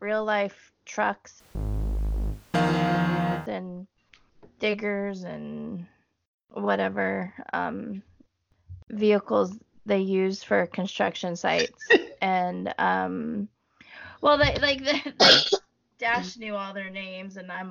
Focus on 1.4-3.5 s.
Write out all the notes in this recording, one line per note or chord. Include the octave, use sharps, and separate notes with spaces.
G#1
E2 D#3 F3 F5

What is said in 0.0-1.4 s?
real life trucks